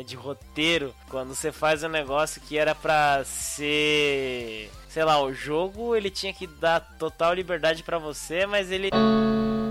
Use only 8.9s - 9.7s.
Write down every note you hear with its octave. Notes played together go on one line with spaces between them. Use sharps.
C#3 A3 F#4 C#5